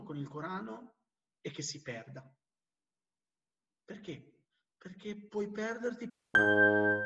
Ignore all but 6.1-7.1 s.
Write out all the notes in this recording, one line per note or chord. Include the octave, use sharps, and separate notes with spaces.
G#2 G6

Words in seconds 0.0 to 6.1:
con il Corano e che si perda. Perché? Perché puoi perderti